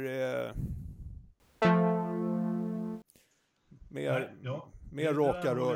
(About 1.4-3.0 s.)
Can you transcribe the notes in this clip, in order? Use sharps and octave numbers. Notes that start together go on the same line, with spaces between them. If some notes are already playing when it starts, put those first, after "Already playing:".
F3 A3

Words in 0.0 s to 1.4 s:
Eh,